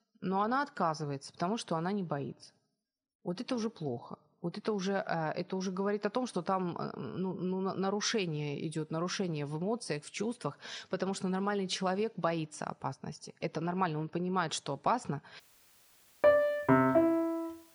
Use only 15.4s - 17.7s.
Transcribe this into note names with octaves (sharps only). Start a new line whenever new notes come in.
D5
C3
E4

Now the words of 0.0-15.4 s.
но она отказывается, потому что она не боится. Вот это уже плохо вот это уже, э, это уже говорит о том, что там э, ну, ну, нарушение идет, нарушение в эмоциях, в чувствах, потому что нормальный человек боится опасности. Это нормально, он понимает, что опасно,